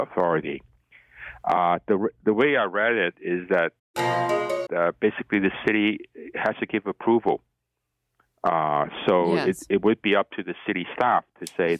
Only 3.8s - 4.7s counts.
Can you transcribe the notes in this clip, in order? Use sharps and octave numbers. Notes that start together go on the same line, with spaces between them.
B2 F3 A#3 F4
G#3
F4 C#5